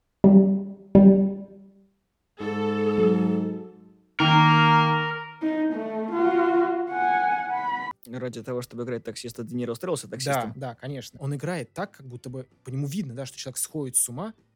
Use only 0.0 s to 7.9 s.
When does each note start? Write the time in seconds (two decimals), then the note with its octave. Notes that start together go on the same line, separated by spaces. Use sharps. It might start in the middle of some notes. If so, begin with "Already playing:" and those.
0.24 G3
0.95 G3
2.41 G#2 A4
2.98 F#3
4.20 D#3 A#3 A#4
5.42 D#4
5.73 A3
6.11 F4 F#4
6.90 F#5 G#5
7.52 B5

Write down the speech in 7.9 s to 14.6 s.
Ради того, чтобы играть таксиста, Де Ниро устроился таксистом? Да, да, конечно. Он играет так, как будто бы по нему видно, да, что человек сходит с ума,